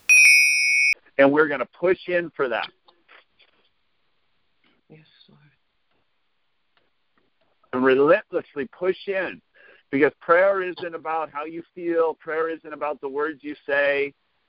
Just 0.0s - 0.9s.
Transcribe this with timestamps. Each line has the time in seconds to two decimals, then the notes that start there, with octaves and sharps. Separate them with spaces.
0.09 D#7
0.17 D7
0.25 C#7